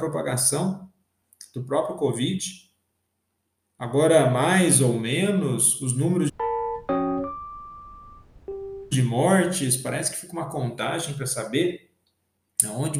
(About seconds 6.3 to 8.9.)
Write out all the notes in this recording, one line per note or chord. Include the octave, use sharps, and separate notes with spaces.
A#4 A5 B5
F3 C#4 F#4 C#5 G5 D#6
D6
G4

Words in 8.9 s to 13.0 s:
de mortes, parece que fica uma contagem para saber onde